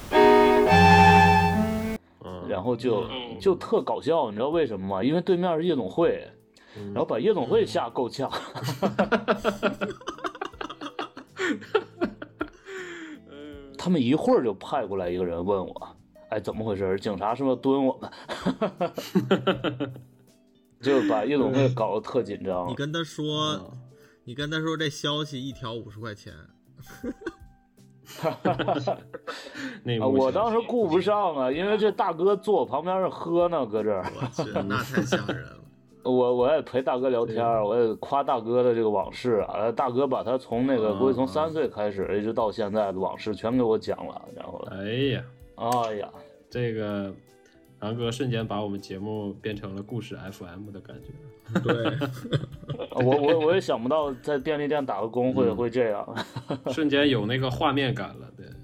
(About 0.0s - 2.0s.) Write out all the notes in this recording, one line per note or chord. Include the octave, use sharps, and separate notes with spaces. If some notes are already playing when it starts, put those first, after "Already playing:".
B3 D#4 F#4 G#4
F#2 F3 G#4 G5 A5
A3